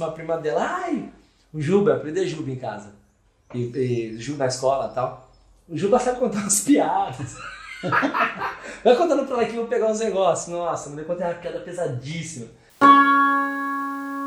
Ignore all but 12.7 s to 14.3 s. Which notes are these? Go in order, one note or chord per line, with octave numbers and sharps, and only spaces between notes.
C#4 C#5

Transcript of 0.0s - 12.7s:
uma prima dela, ai, o Juba, eu aprendi Juba em casa. E, e Juba na escola e tal. O Juba sabe contar umas piadas. Vai contando pra ela que eu vou pegar uns negócios. Nossa, me deu conta uma piada pesadíssima.